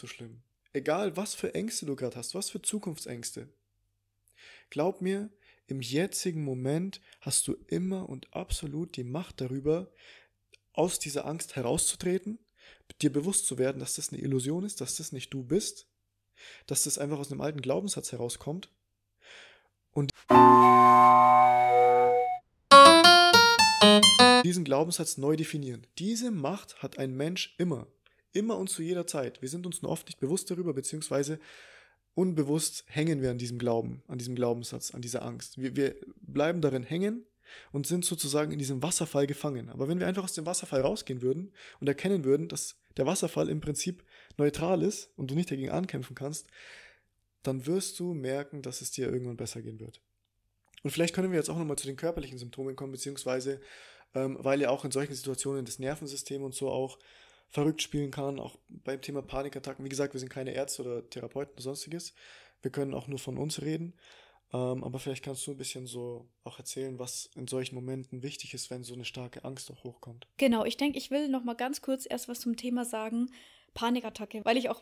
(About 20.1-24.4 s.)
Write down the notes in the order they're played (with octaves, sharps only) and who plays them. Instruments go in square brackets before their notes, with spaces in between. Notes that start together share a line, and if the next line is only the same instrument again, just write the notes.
[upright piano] B2 A5 [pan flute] C#4 [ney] C6
[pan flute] F#5
[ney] B4
[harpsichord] C#4
E4
F4
A#4
A5
G#3
C6
B3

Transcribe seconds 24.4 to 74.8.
diesen Glaubenssatz neu definieren. Diese Macht hat ein Mensch immer. Immer und zu jeder Zeit. Wir sind uns nur oft nicht bewusst darüber, beziehungsweise unbewusst hängen wir an diesem Glauben, an diesem Glaubenssatz, an dieser Angst. Wir, wir bleiben darin hängen und sind sozusagen in diesem Wasserfall gefangen. Aber wenn wir einfach aus dem Wasserfall rausgehen würden und erkennen würden, dass der Wasserfall im Prinzip neutral ist und du nicht dagegen ankämpfen kannst, dann wirst du merken, dass es dir irgendwann besser gehen wird. Und vielleicht können wir jetzt auch nochmal zu den körperlichen Symptomen kommen, beziehungsweise ähm, weil ja auch in solchen Situationen das Nervensystem und so auch verrückt spielen kann, auch beim Thema Panikattacken. Wie gesagt, wir sind keine Ärzte oder Therapeuten oder sonstiges. Wir können auch nur von uns reden. Ähm, aber vielleicht kannst du ein bisschen so auch erzählen, was in solchen Momenten wichtig ist, wenn so eine starke Angst auch hochkommt. Genau, ich denke, ich will noch mal ganz kurz erst was zum Thema sagen, Panikattacke, weil ich auch